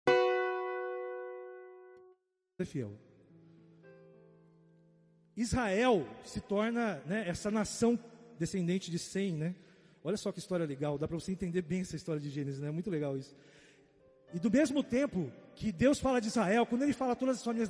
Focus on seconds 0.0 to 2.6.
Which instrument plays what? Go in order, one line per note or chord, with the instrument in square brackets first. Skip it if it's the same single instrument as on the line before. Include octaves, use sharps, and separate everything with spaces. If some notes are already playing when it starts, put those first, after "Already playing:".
[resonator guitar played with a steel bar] F#4 [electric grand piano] B4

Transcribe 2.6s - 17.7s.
é fiel. Israel se torna né, essa nação descendente de Sem, né? Olha só que história legal, dá para você entender bem essa história de Gênesis, né? Muito legal isso. E do mesmo tempo que Deus fala de Israel, quando ele fala todas as famílias